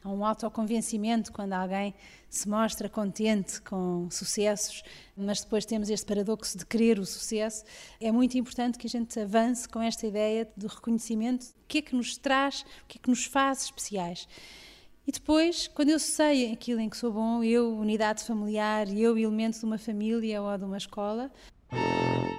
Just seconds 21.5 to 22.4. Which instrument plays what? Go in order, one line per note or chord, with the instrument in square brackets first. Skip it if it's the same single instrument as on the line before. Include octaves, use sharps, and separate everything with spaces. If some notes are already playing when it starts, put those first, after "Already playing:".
[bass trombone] F1 [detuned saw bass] B2 [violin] A4 A#5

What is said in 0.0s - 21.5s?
há um autoconvencimento quando alguém se mostra contente com sucessos, mas depois temos este paradoxo de querer o sucesso. É muito importante que a gente avance com esta ideia do reconhecimento, o que é que nos traz, o que é que nos faz especiais. E depois, quando eu sei aquilo em que sou bom, eu, unidade familiar, eu, elemento de uma família ou de uma escola,